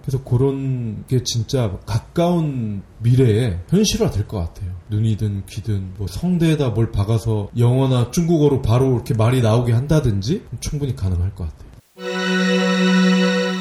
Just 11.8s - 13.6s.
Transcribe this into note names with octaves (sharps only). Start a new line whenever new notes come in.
F#3 B4 E6 F#6 A#6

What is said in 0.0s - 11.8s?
그래서 그런 게 진짜 가까운 미래에 현실화 될 것 같아요. 눈이든 귀든 뭐 성대에다 뭘 박아서 영어나 중국어로 바로 이렇게 말이 나오게 한다든지 충분히 가능할 것 같아요.